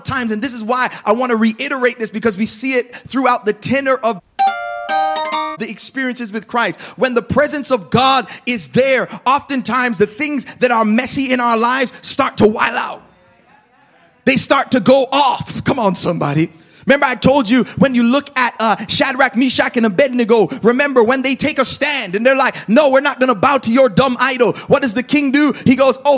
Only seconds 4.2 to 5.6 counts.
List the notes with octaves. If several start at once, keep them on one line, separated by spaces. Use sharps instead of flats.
G5
D5 F5
D#4 D#5 G5
A#5
C6
D#4 A#5 D6